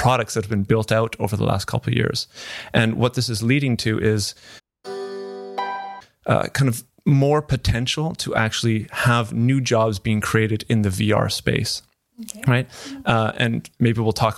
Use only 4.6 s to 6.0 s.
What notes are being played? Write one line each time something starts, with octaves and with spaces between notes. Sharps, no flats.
G3 B3
G5 B5